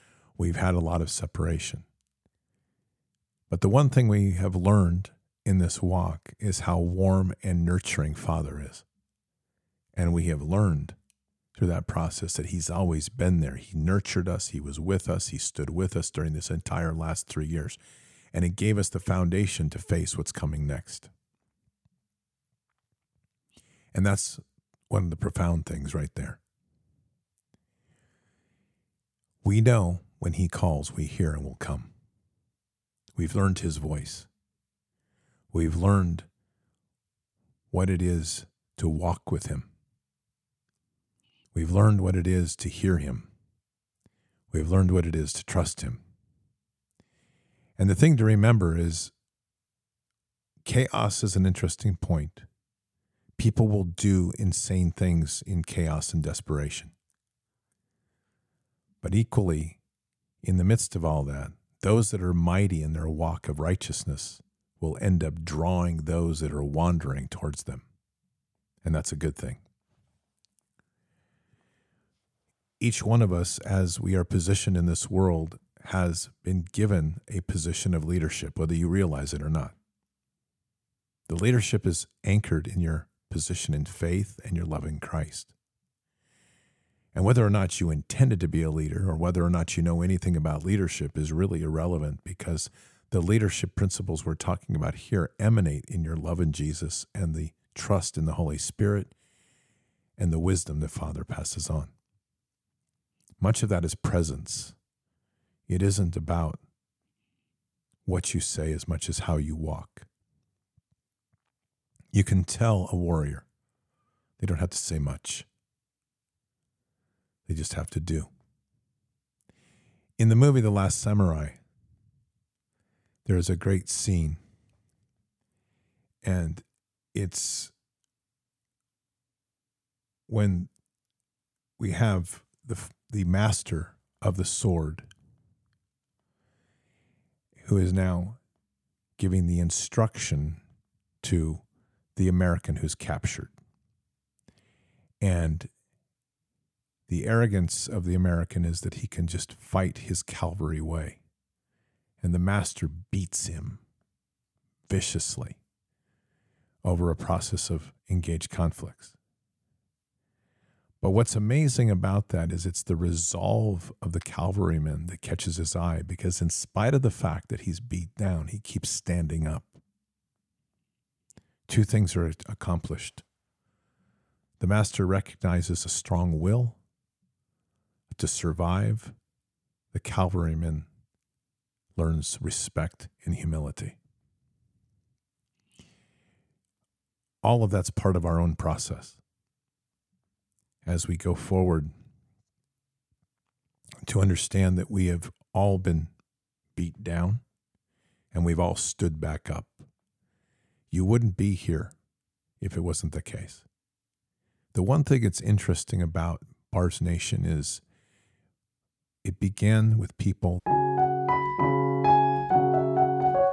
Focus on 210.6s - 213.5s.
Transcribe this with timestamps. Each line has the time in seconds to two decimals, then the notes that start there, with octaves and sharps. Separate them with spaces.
210.66 C#3 F#3 G#5
210.98 F#5
211.29 B5
211.58 C#3 F#3 B5
212.04 G#5
212.50 C#3 F#3 F#5
212.74 E5
212.97 F#5
213.20 F#5
213.35 C#5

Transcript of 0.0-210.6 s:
we've had a lot of separation. But the one thing we have learned in this walk is how warm and nurturing Father is. And we have learned through that process that He's always been there. He nurtured us, He was with us, He stood with us during this entire last three years. And it gave us the foundation to face what's coming next. And that's one of the profound things right there. We know when He calls, we hear and will come. We've learned His voice. We've learned what it is to walk with Him. We've learned what it is to hear Him. We've learned what it is to trust Him. And the thing to remember is chaos is an interesting point. People will do insane things in chaos and desperation. But equally, in the midst of all that, those that are mighty in their walk of righteousness will end up drawing those that are wandering towards them. And that's a good thing. Each one of us, as we are positioned in this world, has been given a position of leadership, whether you realize it or not. The leadership is anchored in your position in faith and your loving Christ. And whether or not you intended to be a leader or whether or not you know anything about leadership is really irrelevant because the leadership principles we're talking about here emanate in your love in Jesus and the trust in the Holy Spirit and the wisdom that Father passes on. Much of that is presence. It isn't about what you say as much as how you walk. You can tell a warrior. They don't have to say much, they just have to do. In the movie The Last Samurai, there is a great scene, and it's when we have the the master of the sword, who is now giving the instruction to the American who's captured. And the arrogance of the American is that he can just fight his cavalry way. And the master beats him viciously over a process of engaged conflicts. But what's amazing about that is it's the resolve of the cavalryman that catches his eye because, in spite of the fact that he's beat down, he keeps standing up. Two things are accomplished. The master recognizes a strong will to survive. The cavalryman learns respect and humility. All of that's part of our own process as we go forward to understand that we have all been beat down, and we've all stood back up. You wouldn't be here if it wasn't the case. The one thing that's interesting about Bards Nation is it began with people